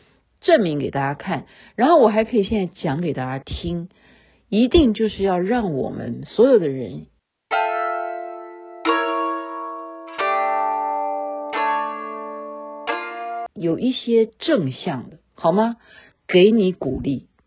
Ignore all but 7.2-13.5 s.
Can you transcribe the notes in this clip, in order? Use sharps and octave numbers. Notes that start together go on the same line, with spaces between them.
F4 A4 E5 G5
E4 A#4 C#5
A3 D4 G4
A3 D4 A4 C#5
A#3 D4 F4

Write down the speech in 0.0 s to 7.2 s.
证明给大家看，然后我还可以现在讲给大家听，一定就是要让我们所有的人。